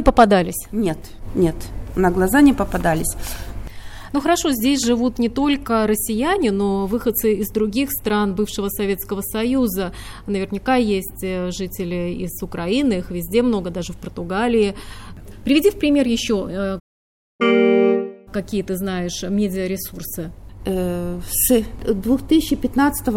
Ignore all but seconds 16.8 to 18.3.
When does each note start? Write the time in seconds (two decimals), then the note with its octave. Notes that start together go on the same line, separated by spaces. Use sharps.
17.41 G3 A#3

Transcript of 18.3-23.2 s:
какие ты знаешь медиаресурсы. Э, с 2015